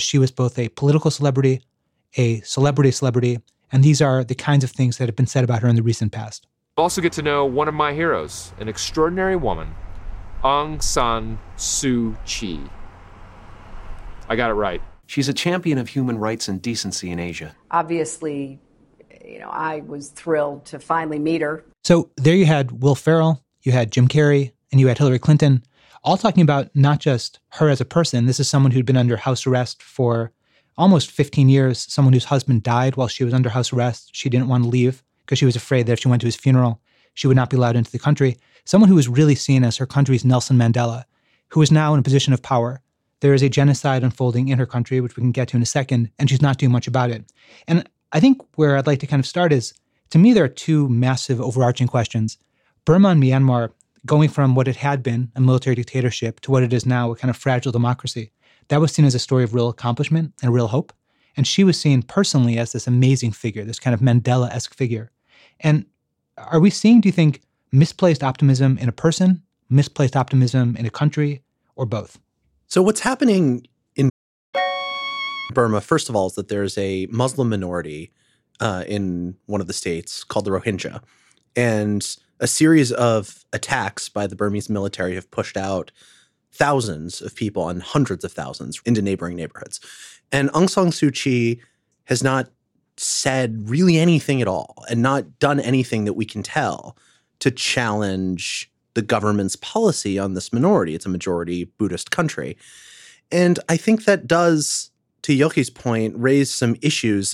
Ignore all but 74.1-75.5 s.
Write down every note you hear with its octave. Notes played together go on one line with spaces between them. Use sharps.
C#5 F#5 C#6 A#6